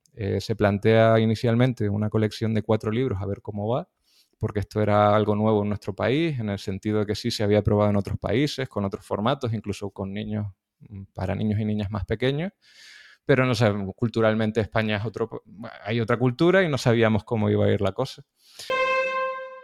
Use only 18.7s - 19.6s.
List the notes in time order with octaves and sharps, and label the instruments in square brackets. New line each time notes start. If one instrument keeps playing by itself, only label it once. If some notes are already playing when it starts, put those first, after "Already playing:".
Already playing: [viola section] C5